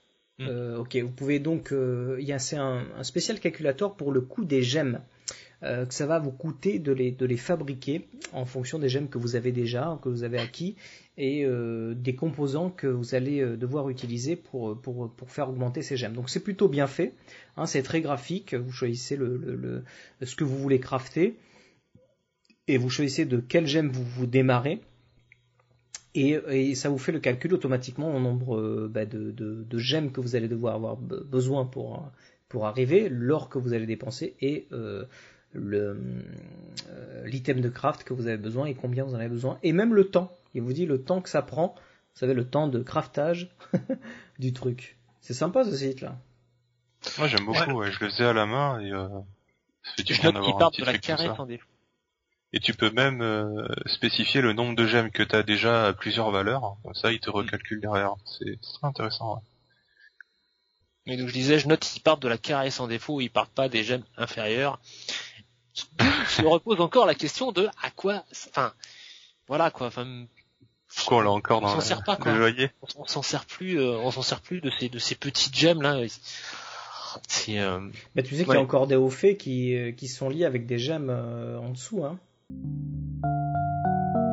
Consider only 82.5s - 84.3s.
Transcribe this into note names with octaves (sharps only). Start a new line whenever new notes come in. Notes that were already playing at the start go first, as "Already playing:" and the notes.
Already playing: D2 D3 G3 C4
D3
D2
D3 F5
F#2 F5
F#3 F#5
A#3 E5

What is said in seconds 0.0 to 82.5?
euh, ok, vous pouvez donc, il y a un spécial calculateur pour le coût des gemmes. Euh, que ça va vous coûter de les, de les fabriquer en fonction des gemmes que vous avez déjà, que vous avez acquis, et euh, des composants que vous allez euh, devoir utiliser pour, pour, pour faire augmenter ces gemmes. Donc c'est plutôt bien fait, hein, c'est très graphique, vous choisissez le, le, ce que vous voulez crafter, et vous choisissez de quelle gemme vous vous démarrez, et, et ça vous fait le calcul automatiquement au nombre bah, de, de, gemmes que vous allez devoir avoir be- besoin pour, pour arriver, l'or que vous allez dépenser et l'item de craft que vous avez besoin et combien vous en avez besoin, et même le temps. Il vous dit le temps que ça prend, vous savez le temps de craftage du truc. C'est sympa ce site là. Moi j'aime beaucoup, ouais. je le faisais à la main et euh, ça fait du Je bien note qu'ils d'avoir un partent petit de la truc comme carré ça. sans défaut. Et tu peux même euh, spécifier le nombre de gemmes que tu as déjà à plusieurs valeurs, comme ça il te recalcule derrière. C'est c'est très intéressant. ouais. Mais donc je disais, je note qu'ils partent de la carré sans défaut, ils partent pas des gemmes inférieures. Je me repose encore la question de à quoi, enfin, voilà quoi, enfin, on s'en sert pas, quoi. on, on s'en sert plus, euh, on s'en sert plus de ces de ces petites gemmes là. C'est euh, Mais tu sais qu'il y a encore des hauts faits qui, euh, qui sont liés avec des gemmes euh, en dessous, hein.